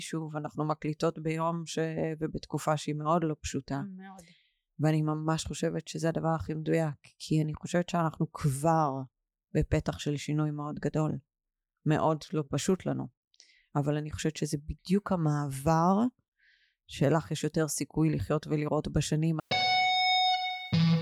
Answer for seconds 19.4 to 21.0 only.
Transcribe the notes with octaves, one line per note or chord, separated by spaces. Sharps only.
F#5
E3